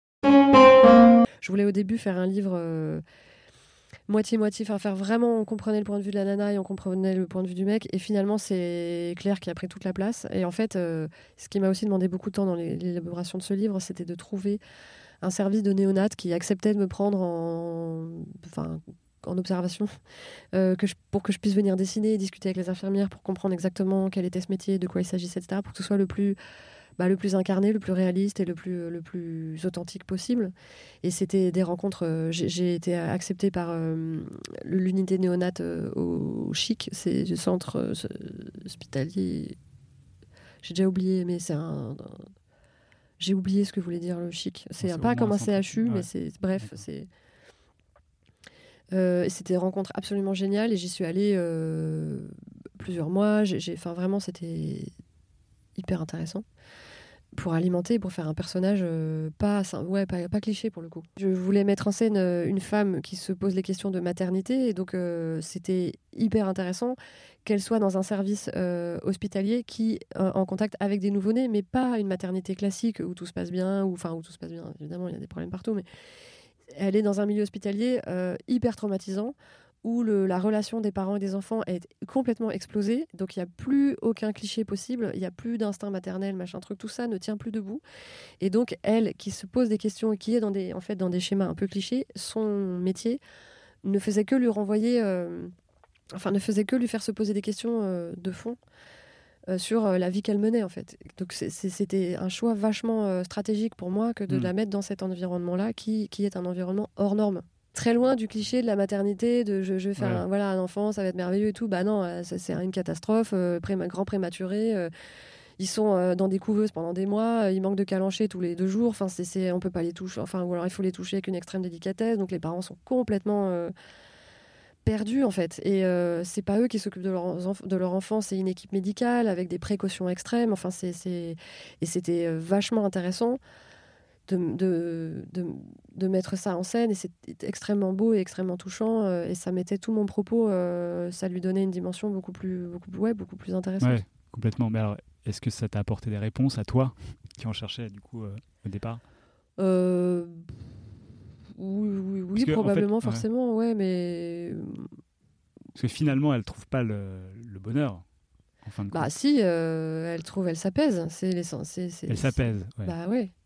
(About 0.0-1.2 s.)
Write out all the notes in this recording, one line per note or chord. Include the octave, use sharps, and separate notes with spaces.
C#4
C4
A#3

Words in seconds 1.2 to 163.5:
voulais au début faire un livre. Euh, moitié-moitié, enfin faire vraiment, on comprenait le point de vue de la nana et on comprenait le point de vue du mec. Et finalement, c'est Claire qui a pris toute la place. Et en fait, ce qui m'a aussi demandé beaucoup de temps dans l'élaboration de ce livre, c'était de trouver un service de néonat qui acceptait de me prendre en. Enfin, en observation euh, que pour que je puisse venir dessiner et discuter avec les infirmières pour comprendre exactement quel était ce métier, de quoi il s'agissait, etc. Pour que ce soit le plus, bah, le plus incarné, le plus réaliste et le plus, le plus authentique possible. Et c'était des rencontres. Euh, j'ai été acceptée par euh, l'unité néonate au, au Chic, c'est le centre hospitalier. J'ai déjà oublié, mais c'est un. J'ai oublié ce que voulait dire le Chic. C'est pas comme un. CHU, Ouais. mais c'est bref, c'est. Euh, c'était une rencontre absolument géniale et j'y suis allée euh, plusieurs mois. J'ai, enfin vraiment, c'était hyper intéressant pour alimenter, pour faire un personnage euh, pas, ouais, pas, cliché pour le coup. Je voulais mettre en scène une femme qui se pose les questions de maternité et donc c'était hyper intéressant qu'elle soit dans un service hospitalier qui en contact avec des nouveau-nés, mais pas une maternité classique où tout se passe bien, ou enfin où tout se passe bien. Évidemment, il y a des problèmes partout, mais elle est dans un milieu hospitalier euh, hyper traumatisant où la relation des parents et des enfants est complètement explosée. Donc il n'y a plus aucun cliché possible, il n'y a plus d'instinct maternel, machin truc, tout ça ne tient plus debout. Et donc elle, qui se pose des questions qui est dans des, en fait, dans des schémas un peu clichés, son métier ne faisait que lui renvoyer, euh, enfin ne faisait que lui faire se poser des questions euh, de fond. Euh, sur euh, la vie qu'elle menait en fait. Donc c'était un choix vachement euh, stratégique pour moi que de Mm. la mettre dans cet environnement-là qui, qui est un environnement hors norme très loin du cliché de la maternité, de je, je vais faire Ouais. un, voilà, un enfant, ça va être merveilleux et tout. Bah non, c'est une catastrophe, euh, grand prématuré. euh, ils sont euh, dans des couveuses pendant des mois, ils manquent de calancher tous les deux jours. Enfin, c'est, on peut pas les toucher. Enfin, ou alors il faut les toucher avec une extrême délicatesse. Donc les parents sont complètement perdus en fait. Et euh, c'est pas eux qui s'occupent de, leurs enf- de leur enfant, c'est une équipe médicale avec des précautions extrêmes. Enfin, c'est, et c'était euh, vachement intéressant de, de, de, de mettre ça en scène et c'est extrêmement beau et extrêmement touchant euh, et ça mettait tout mon propos euh, ça lui donnait une dimension beaucoup plus beaucoup plus ouais, beaucoup plus intéressante Ouais, complètement. Mais alors, est-ce que ça t'a apporté des réponses à toi qui en cherchais du coup au départ? Oui oui, oui Parce que, en probablement fait, forcément ouais mais Parce que finalement, elle trouve pas le, le bonheur en fin de compte. bah si euh, elle trouve elle s'apaise c'est l'essence elle s'apaise. ouais. Bah ouais,